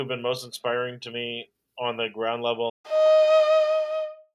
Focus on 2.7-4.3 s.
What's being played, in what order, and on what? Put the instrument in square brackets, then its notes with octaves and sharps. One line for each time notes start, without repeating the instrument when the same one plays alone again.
[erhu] D#5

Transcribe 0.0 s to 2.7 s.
who've been most inspiring to me on the ground level